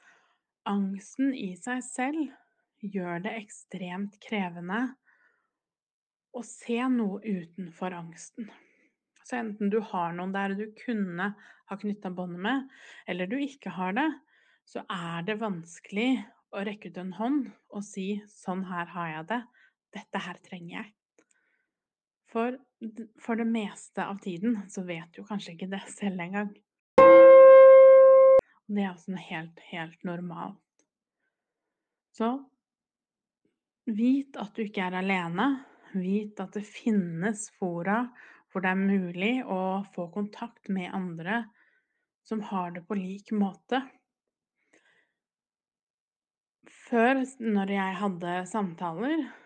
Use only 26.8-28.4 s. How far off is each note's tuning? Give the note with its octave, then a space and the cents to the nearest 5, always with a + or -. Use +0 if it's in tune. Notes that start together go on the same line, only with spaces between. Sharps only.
C5 +25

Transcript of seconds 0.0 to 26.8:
Angsten i seg selv gjør det ekstremt krevende å se noe utenfor angsten. Så enten du har noen der du kunne ha knytta båndet med, eller du ikke har det, så er det vanskelig å rekke ut en hånd og si 'sånn her har jeg det', dette her trenger jeg'. For, for det meste av tiden så vet du kanskje ikke det selv engang.